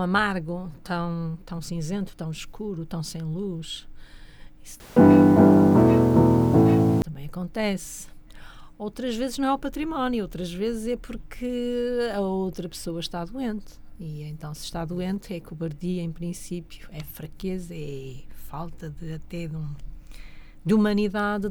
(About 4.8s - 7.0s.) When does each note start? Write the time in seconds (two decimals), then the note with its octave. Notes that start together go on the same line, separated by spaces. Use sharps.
4.96 G1 G2 E3 G3 B3
5.36 G1 G2 E3 G3 B3
5.75 E2 B2 A3 E4
6.14 E2 B2 A3 E4
6.53 A1 A2 E3